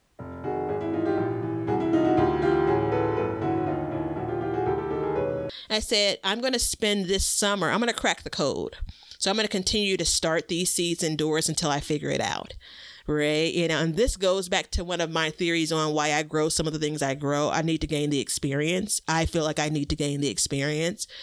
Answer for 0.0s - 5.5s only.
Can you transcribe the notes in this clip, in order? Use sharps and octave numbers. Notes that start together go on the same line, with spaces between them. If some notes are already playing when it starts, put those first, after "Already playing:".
F1
D#3 F#4 G#4
G#1 F#4 G#4
E4
E3 D#4 F4
F4 G4
A#1
E3
C2 F#4 G#4
E4
C2 D#4 F4
E4 F#4
D2 F4 G4
E3 F4 G4
A1 F#4 G#4
E3 A4 B4
G1 A4 B4
D3 E4 F#4
D#2 D#4 F4
D#2 E4
A#1 E4 F#4
F4 G4
E3 F4 G4
F#4 G#4
D2 G4 A4
G4 A4
D#3 G4 A4
G#4 A#4
E1 B4 C#5